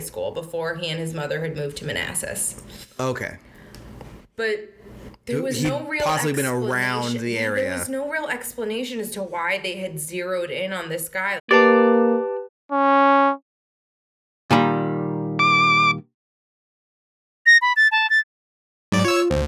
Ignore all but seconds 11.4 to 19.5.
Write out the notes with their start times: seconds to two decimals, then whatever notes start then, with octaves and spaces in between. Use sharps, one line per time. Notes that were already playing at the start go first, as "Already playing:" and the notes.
11.51 A#3 G4 B4 D5 A5
12.72 C#4
14.51 A#2 D#3 G3
15.39 D6
17.46 A#6
17.62 B5
17.76 A6
17.92 A5
18.10 A6
18.92 G#2 F#3 D5
19.05 F4 C#5 E6
19.30 D2 C5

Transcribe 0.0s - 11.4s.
School before he and his mother had moved to Manassas. okay. But there was He'd no real possibly been around explanation- the area. There was no real explanation as to why they had zeroed in on this guy,